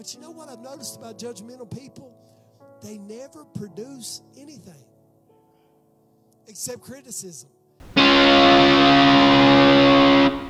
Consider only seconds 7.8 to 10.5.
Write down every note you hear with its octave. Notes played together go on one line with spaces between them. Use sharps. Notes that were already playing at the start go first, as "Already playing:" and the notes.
C#4 F4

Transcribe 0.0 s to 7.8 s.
But you know what I've noticed about judgmental people? They never produce anything except criticism.